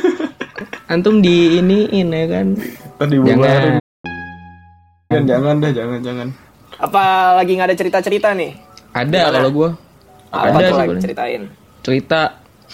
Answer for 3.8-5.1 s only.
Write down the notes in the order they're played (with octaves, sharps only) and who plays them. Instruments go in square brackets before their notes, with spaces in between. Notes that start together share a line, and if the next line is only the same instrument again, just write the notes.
[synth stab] F2 G#5